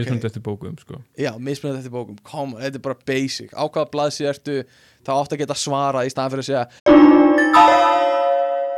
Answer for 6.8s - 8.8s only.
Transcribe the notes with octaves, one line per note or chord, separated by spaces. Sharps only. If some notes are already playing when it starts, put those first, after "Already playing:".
D4 D#4 F4 D5
A6
F5 A5 B5 D#6 E6
C#5 F5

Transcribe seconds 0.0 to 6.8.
sé mismunandi eftir bókum sko. Já, mismunandi eftir bókum, come on, þetta er bara basic. Á hvaða blaðsíð ertu, þá átt að geta svara í staðan fyrir að segja,